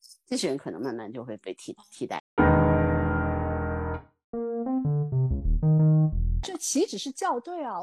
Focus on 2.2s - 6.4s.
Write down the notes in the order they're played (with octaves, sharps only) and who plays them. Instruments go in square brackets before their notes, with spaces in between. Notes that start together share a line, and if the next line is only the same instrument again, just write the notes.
[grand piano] E1 D#3 G#3 B3 D#4 A#4
[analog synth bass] A#3
C4
D3
C3
C#2
D#1
D#3
D#3
E1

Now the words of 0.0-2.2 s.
这些人可能慢慢就会被替替代。